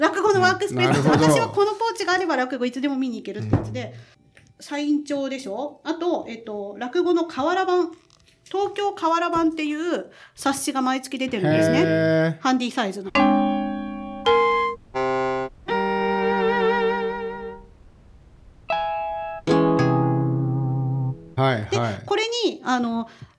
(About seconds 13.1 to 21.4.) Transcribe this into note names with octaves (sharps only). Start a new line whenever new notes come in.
G#3 C4 D4 C#5 G5
A#4 G#5 C6
C3
G3 A#4
E5 G#5
E3 G#3 C#4
C3 G#4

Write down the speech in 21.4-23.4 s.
はいはいで、これに、あの、